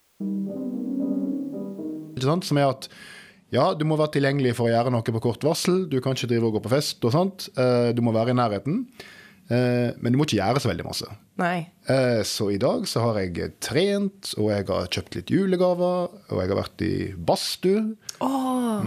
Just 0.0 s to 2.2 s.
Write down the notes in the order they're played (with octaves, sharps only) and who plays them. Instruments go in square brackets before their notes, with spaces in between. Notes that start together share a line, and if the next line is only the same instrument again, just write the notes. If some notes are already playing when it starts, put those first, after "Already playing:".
[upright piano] D#3 [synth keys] G3
[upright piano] G3 B3 D4
[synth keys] C4
B3
[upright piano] D#3 [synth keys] A#3
[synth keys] C#4
[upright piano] G3 B3 D4 [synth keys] C4
[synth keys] C#4
[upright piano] D#3
G3 B3 D4
D#3